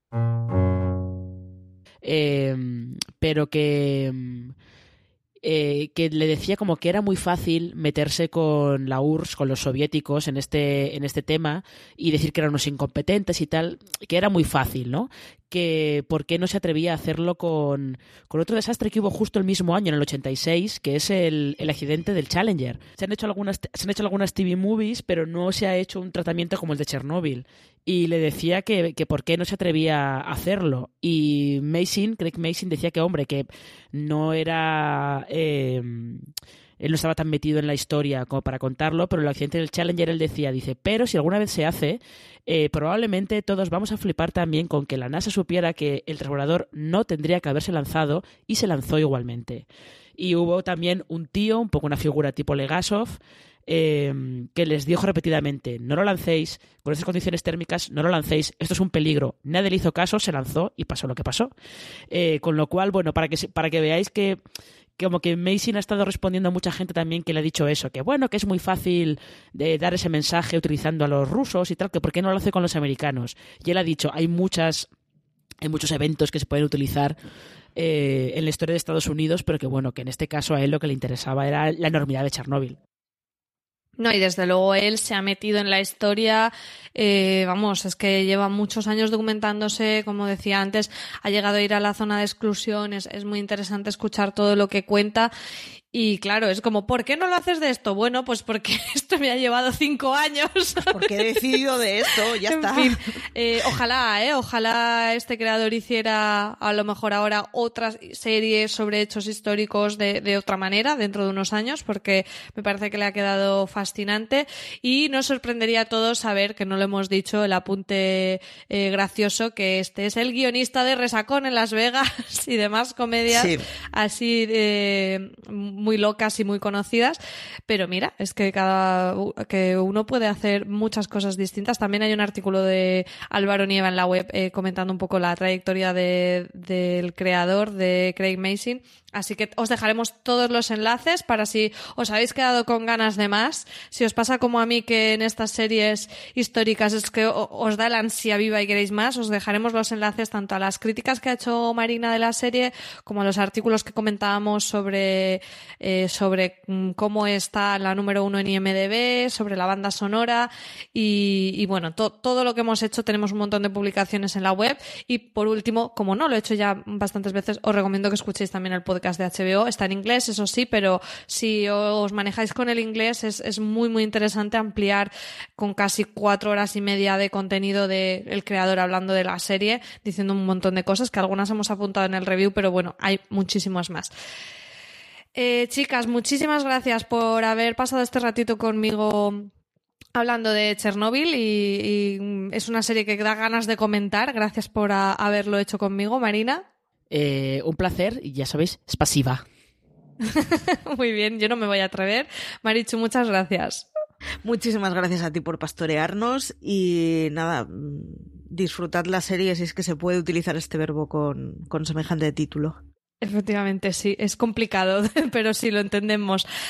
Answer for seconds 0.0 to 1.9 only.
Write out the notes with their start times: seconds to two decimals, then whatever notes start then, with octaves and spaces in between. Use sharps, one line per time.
0.12 A#2
0.50 F#2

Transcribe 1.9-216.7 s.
eh, pero que eh, que le decía como que era muy fácil meterse con la URSS, con los soviéticos en este, en este tema y decir que eran unos incompetentes y tal, que era muy fácil, ¿no? Que por qué no se atrevía a hacerlo con, otro desastre que hubo justo el mismo año, en el 86, que es el, el accidente del Challenger. Se han, hecho algunas, se han hecho algunas TV movies, pero no se ha hecho un tratamiento como el de Chernóbil. Y le decía que, que por qué no se atrevía a hacerlo. Y Mason, Craig Mason, decía que, hombre, que no era... Eh, él no estaba tan metido en la historia como para contarlo, pero el accidente del Challenger él decía, dice, pero si alguna vez se hace, eh, probablemente todos vamos a flipar también con que la NASA supiera que el transbordador no tendría que haberse lanzado y se lanzó igualmente. Y hubo también un tío, un poco una figura tipo Legasov, eh, que les dijo repetidamente, no lo lancéis, con estas condiciones térmicas, no lo lancéis, esto es un peligro. Nadie le hizo caso, se lanzó y pasó lo que pasó. Eh, con lo cual, bueno, para que, para que veáis que, como que Mason ha estado respondiendo a mucha gente también que le ha dicho eso, que bueno, que es muy fácil de dar ese mensaje utilizando a los rusos y tal, que por qué no lo hace con los americanos. Y él ha dicho, hay muchas, hay muchos eventos que se pueden utilizar eh, en la historia de Estados Unidos, pero que bueno, que en este caso a él lo que le interesaba era la enormidad de Chernóbil. No, y desde luego él se ha metido en la historia, eh, vamos, es que lleva muchos años documentándose, como decía antes, ha llegado a ir a la zona de exclusión, es, es muy interesante escuchar todo lo que cuenta y claro, es como, ¿por qué no lo haces de esto? Bueno, pues porque esto me ha llevado cinco años. Porque he decidido de esto, ya está. Eh, ojalá, eh, ojalá este creador hiciera a lo mejor ahora otra serie sobre hechos históricos de, de, otra manera dentro de unos años, porque me parece que le ha quedado fascinante y nos sorprendería a todos saber que no lo hemos dicho, el apunte eh, gracioso, que este es el guionista de Resacón en Las Vegas y demás comedias así de muy locas y muy conocidas, pero mira, es que cada que uno puede hacer muchas cosas distintas. También hay un artículo de Álvaro Nieva en la web eh, comentando un poco la trayectoria de, del creador de Craig Mason Así que os dejaremos todos los enlaces para si os habéis quedado con ganas de más. Si os pasa como a mí que en estas series históricas es que os da la ansia viva y queréis más, os dejaremos los enlaces tanto a las críticas que ha hecho Marina de la serie como a los artículos que comentábamos sobre, eh, sobre mm, cómo está la número uno en IMDB, sobre la banda sonora y, bueno, todo lo que hemos hecho tenemos un montón de publicaciones en la web y por último, como no lo he hecho ya bastantes veces, os recomiendo que escuchéis también el podcast podcast de HBO. Está en inglés, eso sí, pero si os manejáis con el inglés es, es muy, muy interesante ampliar con casi cuatro horas y media de contenido del el creador hablando de la serie, diciendo un montón de cosas que algunas hemos apuntado en el review, pero bueno, hay muchísimas más. Eh, chicas, muchísimas gracias por haber pasado este ratito conmigo hablando de Chernóbil y, es una serie que da ganas de comentar. Gracias por haberlo hecho conmigo, Marina. Eh, un placer y ya sabéis, es pasiva. Muy bien, yo no me voy a atrever. Marichu, muchas gracias. Muchísimas gracias a ti por pastorearnos y nada, disfrutad la serie si es que se puede utilizar este verbo con, con semejante título. Efectivamente, sí, es complicado, pero sí lo entendemos.